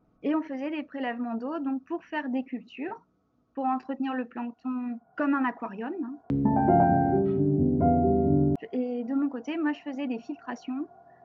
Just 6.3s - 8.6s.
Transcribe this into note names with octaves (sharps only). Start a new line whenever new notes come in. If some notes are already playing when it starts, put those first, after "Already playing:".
Already playing: C#2 C#3
A3 A5
G5
F3 F5
G5
C#3
G3
D3
E2
E2 F5
G3
D3